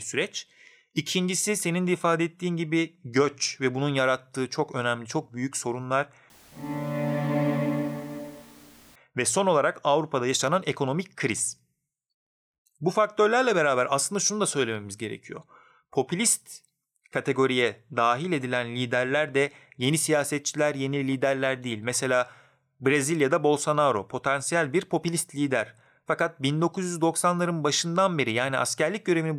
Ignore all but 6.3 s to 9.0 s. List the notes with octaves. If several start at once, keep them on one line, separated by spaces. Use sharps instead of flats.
D3 A#3 C#4 D4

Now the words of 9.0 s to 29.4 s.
ve son olarak Avrupa'da yaşanan ekonomik kriz. Bu faktörlerle beraber aslında şunu da söylememiz gerekiyor. Popülist kategoriye dahil edilen liderler de yeni siyasetçiler, yeni liderler değil. Mesela Brezilya'da Bolsonaro potansiyel bir popülist lider. Fakat 1990'ların başından beri yani askerlik görevini